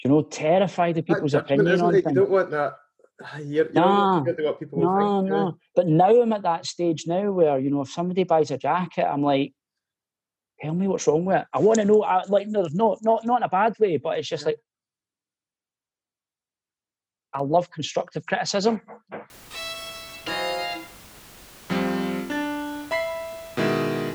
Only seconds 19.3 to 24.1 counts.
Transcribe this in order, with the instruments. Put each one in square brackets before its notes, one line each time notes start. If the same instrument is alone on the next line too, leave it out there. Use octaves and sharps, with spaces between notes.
[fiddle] E5 C#6
[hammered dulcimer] E3 [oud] F#3 C5 [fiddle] D#5 [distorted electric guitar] F5
[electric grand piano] F2 F3 G3 C4
D4 A6
E5 B5 B6 C7
B2 D#3 G#3 E4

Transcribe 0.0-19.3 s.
You know, terrified of people's opinion on things. You don't want that. You're, you nah, people no, think, no. But now I'm at that stage now where you know if somebody buys a jacket, I'm like, tell me what's wrong with it. I want to know. I, like, no, not not not in a bad way, but it's just like I love constructive criticism.